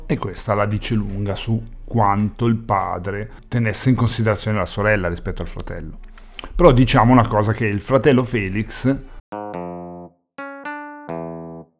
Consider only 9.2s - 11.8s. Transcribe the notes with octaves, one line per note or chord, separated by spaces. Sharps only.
G#2
F2
C#4
D4
E2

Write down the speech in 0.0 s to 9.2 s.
E questa la dice lunga su quanto il padre tenesse in considerazione la sorella rispetto al fratello. Però diciamo una cosa che il fratello Felix